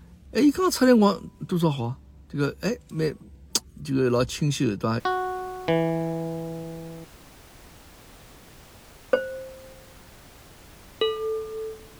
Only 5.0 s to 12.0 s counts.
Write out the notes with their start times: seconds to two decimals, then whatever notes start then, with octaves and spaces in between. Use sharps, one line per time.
5.05 F#4
5.68 E3
9.13 C5
11.01 A4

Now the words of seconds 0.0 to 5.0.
哎，伊刚出来光多少好？这个哎，蛮这个老清秀，对伐？